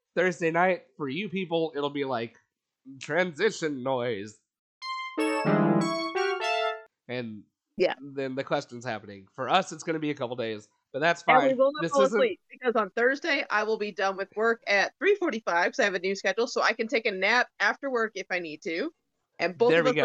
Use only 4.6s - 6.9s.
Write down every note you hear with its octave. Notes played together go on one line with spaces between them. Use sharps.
C6
D#4 A4 C#5 E7
D#3 F3 G3 G#3 D4 E4
E4 C#6
F#4 G4 C#6 F6
A4 E5 F5 A5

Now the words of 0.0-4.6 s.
Thursday night. For you people, it'll be like transition noise,